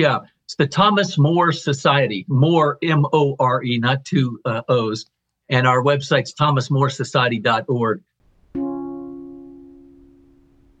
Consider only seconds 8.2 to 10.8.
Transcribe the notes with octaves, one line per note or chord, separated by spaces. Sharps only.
C#4 F4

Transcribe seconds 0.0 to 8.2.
Yeah, it's the Thomas More Society, More M O R E, not two uh, O's. And our website's thomasmoresociety.org.